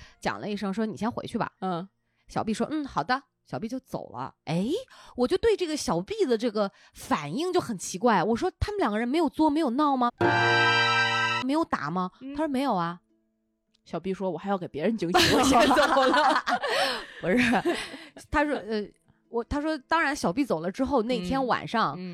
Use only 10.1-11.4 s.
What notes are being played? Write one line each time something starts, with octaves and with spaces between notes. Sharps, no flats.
A#2 D4 G5 A#5 B5 E6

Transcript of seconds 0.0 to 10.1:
讲了一声，说你先回去吧。嗯，小 B 说嗯好的，小 B 就走了。哎，我就对这个小 B 的这个反应就很奇怪。我说他们两个人没有作没有闹吗？